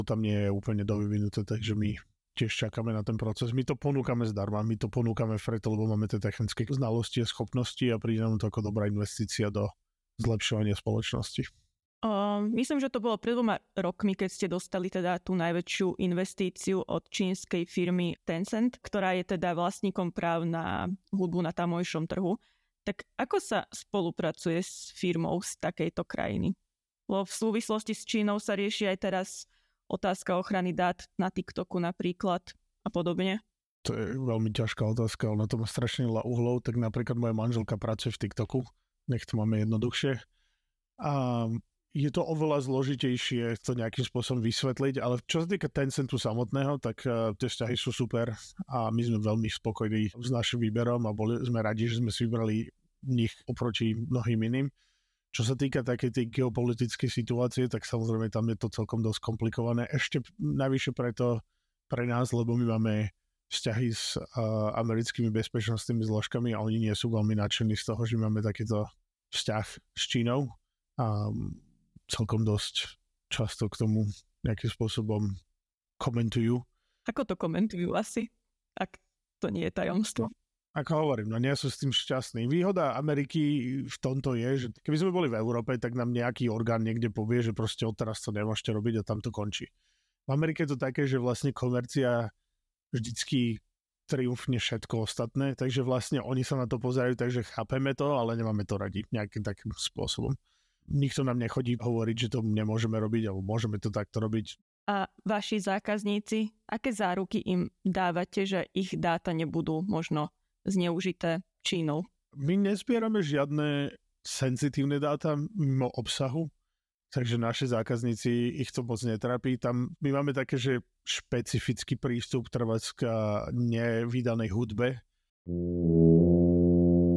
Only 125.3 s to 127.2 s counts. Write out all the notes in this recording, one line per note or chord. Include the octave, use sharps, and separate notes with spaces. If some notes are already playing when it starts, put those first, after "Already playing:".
F2
E2
F2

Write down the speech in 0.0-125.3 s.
to tam nie je úplne dovyvinuté, takže my tiež čakáme na ten proces. My to ponúkame zdarma, my to ponúkame preto, lebo máme tie technické znalosti a schopnosti a príde nám to ako dobrá investícia do zlepšovania spoločnosti. Uh, myslím, že to bolo pred dvoma rokmi, keď ste dostali teda tú najväčšiu investíciu od čínskej firmy Tencent, ktorá je teda vlastníkom práv na hudbu na tamojšom trhu. Tak ako sa spolupracuje s firmou z takejto krajiny? Lebo v súvislosti s Čínou sa rieši aj teraz otázka ochrany dát na TikToku napríklad a podobne? To je veľmi ťažká otázka, ona to má strašne veľa uhlov, tak napríklad moja manželka pracuje v TikToku, nech to máme jednoduchšie. A je to oveľa zložitejšie to nejakým spôsobom vysvetliť, ale čo sa týka Tencentu samotného, tak uh, tie vzťahy sú super a my sme veľmi spokojní s našim výberom a boli sme radi, že sme si vybrali nich oproti mnohým iným. Čo sa týka takej tej geopolitickej situácie, tak samozrejme tam je to celkom dosť komplikované. Ešte najvyššie preto pre nás, lebo my máme vzťahy s uh, americkými bezpečnostnými zložkami a oni nie sú veľmi nadšení z toho, že máme takýto vzťah s Čínou a celkom dosť často k tomu nejakým spôsobom komentujú. Ako to komentujú asi, ak to nie je tajomstvo? Ako hovorím, no nie sú s tým šťastní. Výhoda Ameriky v tomto je, že keby sme boli v Európe, tak nám nejaký orgán niekde povie, že proste odteraz to nemôžete robiť a tam to končí. V Amerike je to také, že vlastne komercia vždycky triumfne všetko ostatné, takže vlastne oni sa na to pozerajú, takže chápeme to, ale nemáme to radi nejakým takým spôsobom. Nikto nám nechodí hovoriť, že to nemôžeme robiť, alebo môžeme to takto robiť. A vaši zákazníci, aké záruky im dávate, že ich dáta nebudú možno zneužité Čínou. My nezbierame žiadne senzitívne dáta mimo obsahu, takže naši zákazníci ich to moc netrápí. Tam my máme také, že špecifický prístup trvať k nevydanej hudbe.